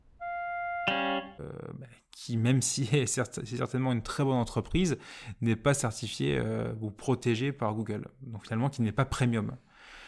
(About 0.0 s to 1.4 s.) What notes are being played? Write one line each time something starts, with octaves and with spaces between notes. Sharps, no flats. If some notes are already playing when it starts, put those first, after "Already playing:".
F5
G3 C#4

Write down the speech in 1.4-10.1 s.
bah, qui même si c'est certainement une très bonne entreprise, n'est pas certifiée euh, ou protégée par Google. Donc finalement qui n'est pas premium.